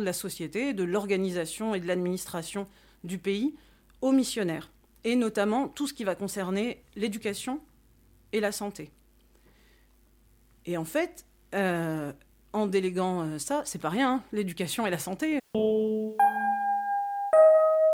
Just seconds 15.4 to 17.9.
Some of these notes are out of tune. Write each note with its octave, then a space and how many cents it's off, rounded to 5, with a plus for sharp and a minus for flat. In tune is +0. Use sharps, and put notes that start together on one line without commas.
A3 -25
G5 +45
D#5 +25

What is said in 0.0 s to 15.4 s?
de la société, de l'organisation et de l'administration du pays aux missionnaires, et notamment tout ce qui va concerner l'éducation et la santé. Et en fait, euh, en déléguant euh, ça, c'est pas rien, hein, l'éducation et la santé.